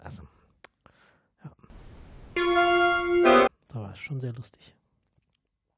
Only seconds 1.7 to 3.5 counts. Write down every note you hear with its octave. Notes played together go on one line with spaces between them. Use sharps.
F4 C#6
F5
A#2 C#3 B3 G4 C5 E5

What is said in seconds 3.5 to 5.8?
das war schon sehr lustig.